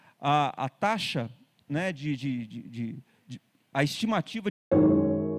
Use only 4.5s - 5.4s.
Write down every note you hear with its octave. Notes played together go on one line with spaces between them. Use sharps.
F#2 D#3 G#3 C#5